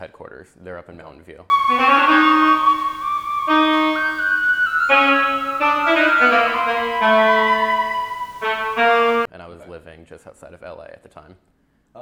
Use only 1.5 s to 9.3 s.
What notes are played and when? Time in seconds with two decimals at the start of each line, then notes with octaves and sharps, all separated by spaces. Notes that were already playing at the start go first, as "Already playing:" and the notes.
Already playing: C#6
1.69 B3
1.78 C4
1.89 C#4
1.98 D4
2.07 D#4
2.78 C#6
3.02 D6
3.18 C#6
3.25 D6
3.39 C#6
3.48 D#4 D6
3.72 C#6
3.96 G6
4.19 F#6
4.43 F#6
4.66 E6
4.80 F6
4.90 C#4 E6
5.60 D4 D#6
5.84 E4 F6
5.95 D#4 F#6
6.07 F6
6.20 B3
6.30 A#3 E6
6.47 B5
6.55 C6
6.66 A#3 C6
6.77 B5
7.01 A3
8.42 A3 C#6
8.77 A#3 D6
9.06 D6